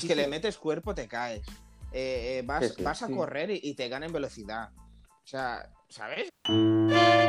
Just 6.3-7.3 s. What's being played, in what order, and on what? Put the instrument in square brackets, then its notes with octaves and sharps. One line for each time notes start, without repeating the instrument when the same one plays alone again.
[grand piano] A2 F#7
[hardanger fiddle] F4 D5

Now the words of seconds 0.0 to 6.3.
Es que le metes cuerpo, te caes. Eh, eh, vas, Sí, sí. vas a Sí. correr y, y te gana en velocidad. O sea, ¿sabes?